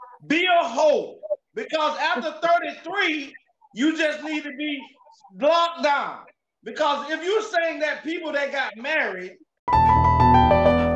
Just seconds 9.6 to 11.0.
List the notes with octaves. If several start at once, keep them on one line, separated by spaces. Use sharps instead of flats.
B5
E1 A5
B5
E1
B5
B2 A5
G5
E1
D5
B3 D5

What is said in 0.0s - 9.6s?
be a hoe. Because after 33, you just need to be locked down. Because if you're saying that people that got married